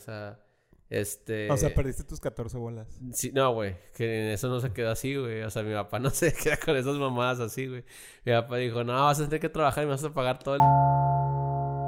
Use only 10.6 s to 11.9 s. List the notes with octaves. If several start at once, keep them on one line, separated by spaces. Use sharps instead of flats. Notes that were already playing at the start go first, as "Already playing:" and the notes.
Already playing: C#2 C#3 A5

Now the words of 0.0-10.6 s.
O sea, este. O sea, perdiste tus 14 bolas. Sí, no, güey, que en eso no se quedó así, güey. O sea, mi papá no se queda con esas mamadas así, güey. Mi papá dijo, no, vas a tener que trabajar y me vas a pagar todos